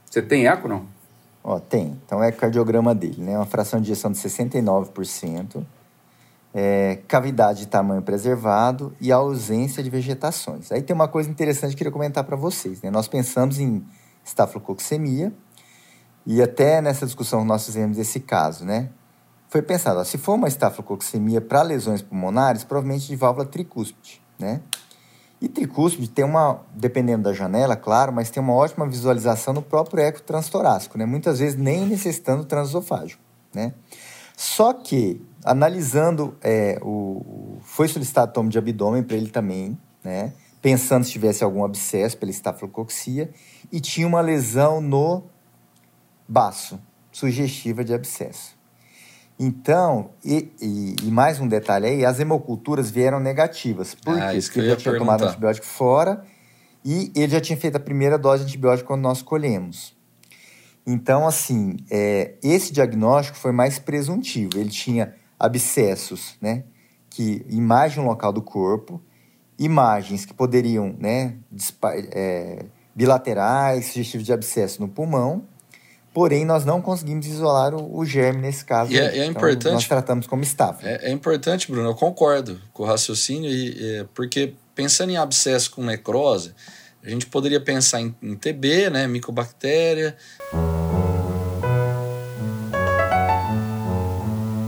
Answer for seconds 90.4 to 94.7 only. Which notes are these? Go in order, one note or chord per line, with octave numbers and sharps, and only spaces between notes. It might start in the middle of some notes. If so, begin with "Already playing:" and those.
Already playing: C#5
E2
F#2 A4
F#2
B2 B4
A2
F#2 C#5
C#5
E5
F#2 F#5
A5
A2
F#2
A2